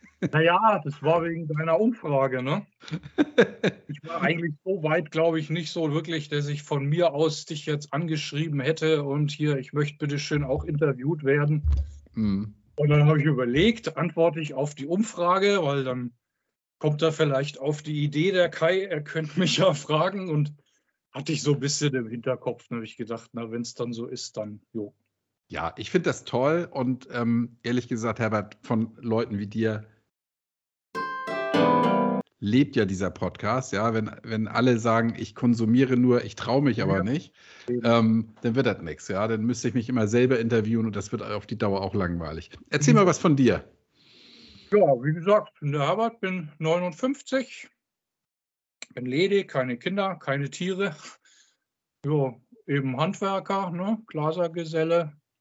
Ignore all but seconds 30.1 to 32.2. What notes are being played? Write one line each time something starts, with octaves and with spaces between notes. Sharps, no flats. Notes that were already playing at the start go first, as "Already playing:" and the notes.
C5
G4 E5
G#2 C3 E3 G#3 B3 D4
G3 A#3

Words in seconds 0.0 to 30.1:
Naja, das war wegen deiner Umfrage, ne? Ich war eigentlich so weit, glaube ich, nicht so wirklich, dass ich von mir aus dich jetzt angeschrieben hätte und hier, ich möchte bitte schön auch interviewt werden. Mhm. Und dann habe ich überlegt, antworte ich auf die Umfrage, weil dann kommt er vielleicht auf die Idee, der Kai, er könnte mich ja fragen und hatte ich so ein bisschen im Hinterkopf, habe ich gedacht, na, wenn es dann so ist, dann jo. Ja, ich finde das toll und ähm, ehrlich gesagt, Herbert, von Leuten wie dir